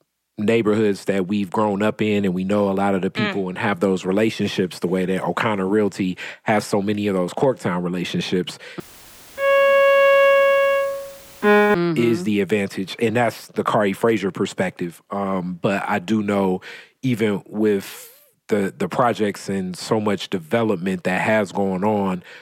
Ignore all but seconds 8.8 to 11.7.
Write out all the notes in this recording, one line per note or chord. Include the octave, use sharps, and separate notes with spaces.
C#5
G#3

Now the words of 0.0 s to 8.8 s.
neighborhoods that we've grown up in and we know a lot of the people and have those relationships the way that O'Connor Realty has so many of those Corktown relationships